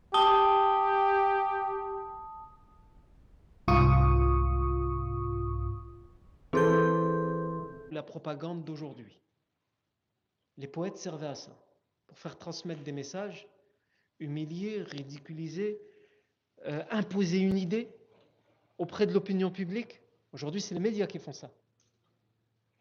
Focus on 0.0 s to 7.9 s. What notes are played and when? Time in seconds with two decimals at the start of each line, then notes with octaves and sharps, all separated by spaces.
0.14 G4 A5 D#6 G7
3.68 C2 G#2 F4 C#6 D#6
6.53 E3 C4 G#4 A4 C5 C6 G6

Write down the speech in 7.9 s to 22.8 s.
la propagande d'aujourd'hui. Les poètes servaient à ça, pour faire transmettre des messages, humilier, ridiculiser, euh, imposer une idée auprès de l'opinion publique. Aujourd'hui, c'est les médias qui font ça.